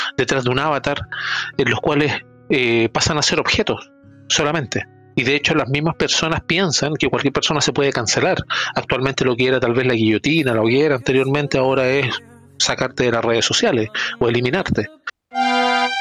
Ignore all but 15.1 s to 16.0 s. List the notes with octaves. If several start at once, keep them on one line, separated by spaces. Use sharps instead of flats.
B3 F5 G5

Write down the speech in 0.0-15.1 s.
detrás de un avatar, en los cuales eh, pasan a ser objetos solamente. Y de hecho las mismas personas piensan que cualquier persona se puede cancelar. Actualmente lo que era tal vez la guillotina, la hoguera anteriormente, ahora es sacarte de las redes sociales o eliminarte.